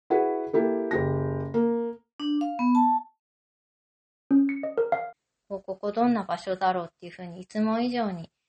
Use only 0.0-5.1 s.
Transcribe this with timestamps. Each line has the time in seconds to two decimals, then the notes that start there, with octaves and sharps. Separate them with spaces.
0.10 E4 F#4 G#4 B4 F#5
0.53 A#3 E4 G4 A4
0.91 F#1 G4 A#6
1.54 A#3
2.20 D4
2.41 F5
2.59 B3
2.75 A5
4.31 C#4
4.49 C#7
4.63 D#5
4.78 A#4
4.92 F5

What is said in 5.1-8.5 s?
ここどんな場所だろうっていうふうにいつも以上に